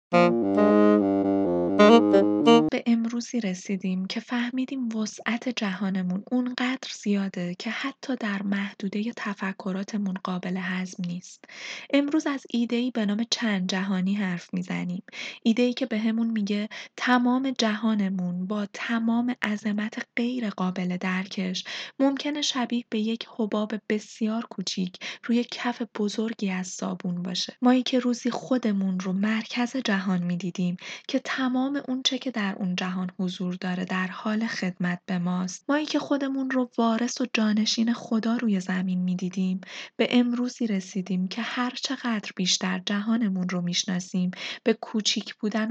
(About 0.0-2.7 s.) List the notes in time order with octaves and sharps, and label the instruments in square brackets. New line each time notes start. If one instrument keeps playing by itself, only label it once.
[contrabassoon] A#2 [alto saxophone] F3
[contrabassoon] G2
[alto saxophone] G#3
[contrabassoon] G#2
G2
G2
F2
G2
[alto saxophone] G#3
[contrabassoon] G#2 [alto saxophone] A#3
[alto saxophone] G3
[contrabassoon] G#2
D3
[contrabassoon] D#3 [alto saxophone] A#3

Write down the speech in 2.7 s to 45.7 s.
به امروزی رسیدیم که فهمیدیم وسعت جهانمون اونقدر زیاده که حتی در محدوده تفکراتمون قابل هضم نیست. امروز از ایده‌ای به نام چند جهانی حرف می‌زنیم. ایده‌ای که بهمون میگه تمام جهانمون با تمام عظمت غیر قابل درکش ممکنه شبیه به یک حباب بسیار کوچیک روی کف بزرگی از صابون باشه. مایی که روزی خودمون رو مرکز جهان می‌دیدیم که تمام اونچه که در اون جهان حضور داره در حال خدمت به ماست. مایی که خودمون رو وارث و جانشین خدا روی زمین می‌دیدیم به امروزی رسیدیم که هر چقدر بیشتر جهانمون رو می‌شناسیم به کوچیک بودن